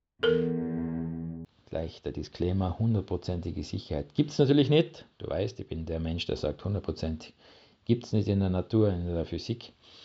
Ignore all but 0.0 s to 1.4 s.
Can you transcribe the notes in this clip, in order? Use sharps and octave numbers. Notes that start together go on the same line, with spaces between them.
E2 A4 A#4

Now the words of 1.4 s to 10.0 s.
Gleich der Disclaimer, hundertprozentige Sicherheit gibt es natürlich nicht. Du weißt, ich bin der Mensch, der sagt, hundertprozentig gibt es nicht in der Natur, in der Physik.